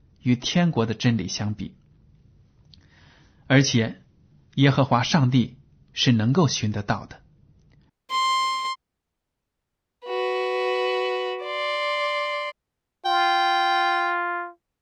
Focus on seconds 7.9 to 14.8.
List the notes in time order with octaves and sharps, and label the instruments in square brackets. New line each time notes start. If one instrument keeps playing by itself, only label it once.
[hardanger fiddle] C6
[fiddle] F#4 B4
D5 C6
[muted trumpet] F4 [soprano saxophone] G5